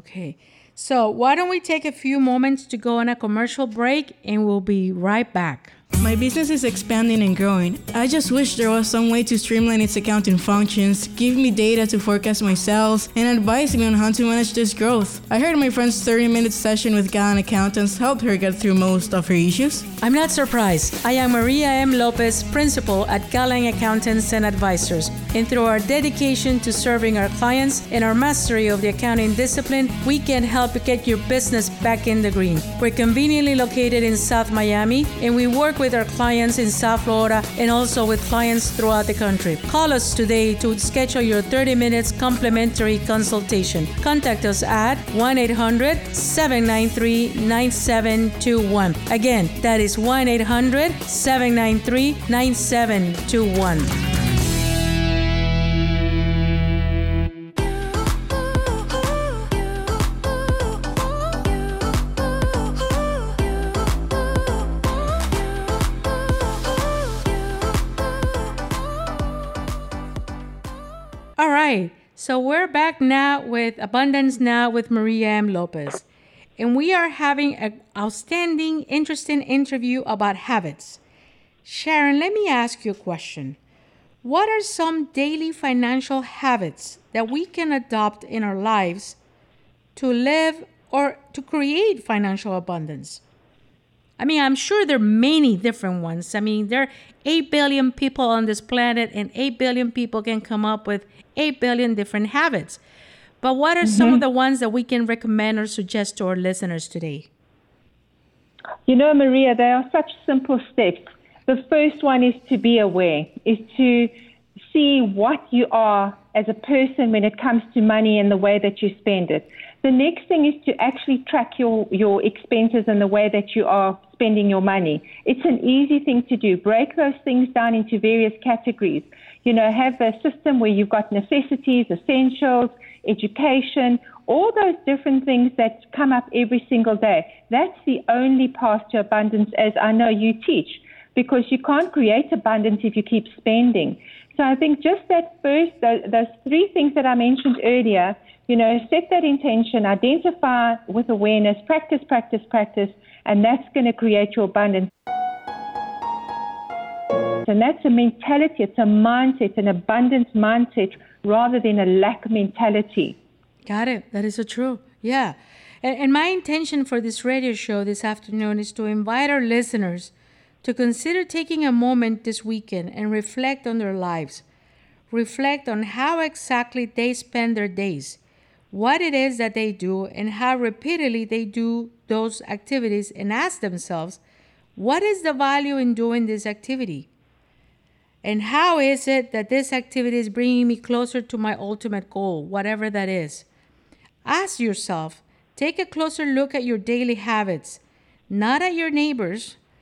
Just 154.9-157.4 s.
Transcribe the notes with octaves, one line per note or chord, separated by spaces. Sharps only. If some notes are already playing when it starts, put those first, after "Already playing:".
F#5
G#5
G#5
A#5
G#5
F5
A#2 F3 C#5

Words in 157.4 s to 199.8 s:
And that's a mentality, it's a mindset, an abundance mindset rather than a lack mentality. Got it. That is so true. Yeah. And, my intention for this radio show this afternoon is to invite our listeners to consider taking a moment this weekend and reflect on their lives. Reflect on how exactly they spend their days, what it is that they do, and how repeatedly they do those activities, and ask themselves, what is the value in doing this activity? And how is it that this activity is bringing me closer to my ultimate goal, whatever that is? Ask yourself, take a closer look at your daily habits, not at your neighbors,